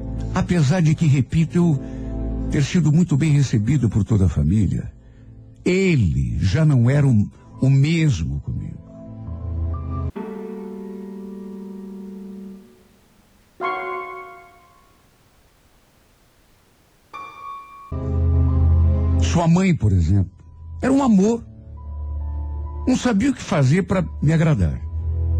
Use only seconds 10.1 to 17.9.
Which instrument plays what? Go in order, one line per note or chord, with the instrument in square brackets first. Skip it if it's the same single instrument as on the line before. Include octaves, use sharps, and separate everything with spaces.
[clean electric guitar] G3 A3 A#3 F#4 A4
[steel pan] F#4 F5 C6 C#6
[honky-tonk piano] C#6 D6 D7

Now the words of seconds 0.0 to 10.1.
apesar de que, repito, eu ter sido muito bem recebido por toda a família, ele já não era o, o mesmo comigo.